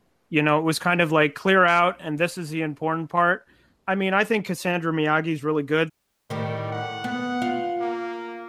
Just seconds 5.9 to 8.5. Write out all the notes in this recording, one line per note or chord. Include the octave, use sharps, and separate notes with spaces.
A2 D#3 G3
F#5
B3
F4
A#3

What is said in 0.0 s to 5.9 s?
you know, it was kind of like clear out, and this is the important part. I mean, I think Cassandra Miyagi's really good.